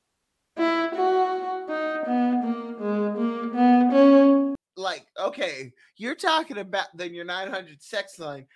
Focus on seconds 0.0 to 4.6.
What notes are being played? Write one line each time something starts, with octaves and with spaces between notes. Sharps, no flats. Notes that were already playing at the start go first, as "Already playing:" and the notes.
E4
F#4
D#4
B3
A#3
G#3
A#3
B3
C#4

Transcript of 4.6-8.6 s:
like okay? You're talking about then your 900 sex line.